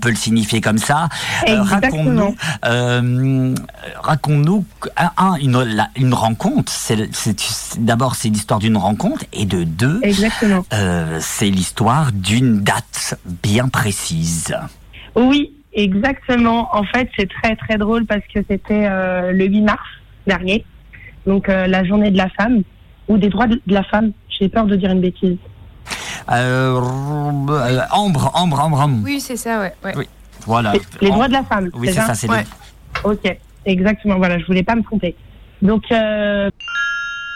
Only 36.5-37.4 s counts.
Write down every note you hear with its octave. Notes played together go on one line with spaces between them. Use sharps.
F7
F6
G#6